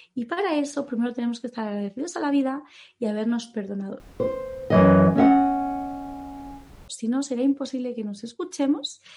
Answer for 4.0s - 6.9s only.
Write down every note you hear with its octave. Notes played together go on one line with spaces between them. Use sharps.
C5
F#2 E3 D#5
C#4 D#5 E5 F#5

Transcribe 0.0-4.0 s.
Y para eso primero tenemos que estar agradecidos a la vida y habernos perdonado.